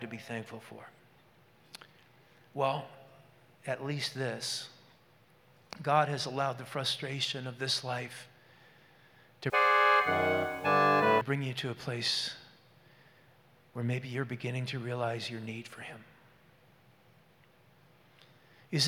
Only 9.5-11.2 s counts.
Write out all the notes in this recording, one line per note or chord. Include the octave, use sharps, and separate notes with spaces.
G#4 C5 D5 F#5 G#5
F#2 D#3 F#5
G2 D3 D4 G#5 A5
A2 A3 B4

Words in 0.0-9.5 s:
to be thankful for? Well, at least this God has allowed the frustration of this life to